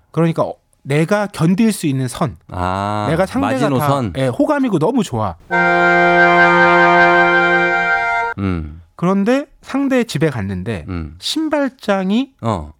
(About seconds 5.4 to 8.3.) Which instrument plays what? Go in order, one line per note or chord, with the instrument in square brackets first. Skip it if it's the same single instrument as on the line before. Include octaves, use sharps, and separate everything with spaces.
[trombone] F3 [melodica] A#4 F5 [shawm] G5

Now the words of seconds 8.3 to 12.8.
음. 그런데 상대 집에 갔는데 음. 신발장이 어.